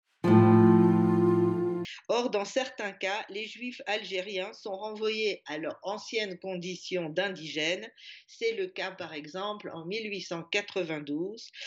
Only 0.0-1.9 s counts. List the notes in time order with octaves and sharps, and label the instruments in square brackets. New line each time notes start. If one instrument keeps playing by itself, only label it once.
[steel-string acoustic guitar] A2 F3 [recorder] F4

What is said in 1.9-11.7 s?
Or, dans certains cas, les Juifs algériens sont renvoyés à leur ancienne condition d'indigènes. C'est le cas, par exemple, en 1892,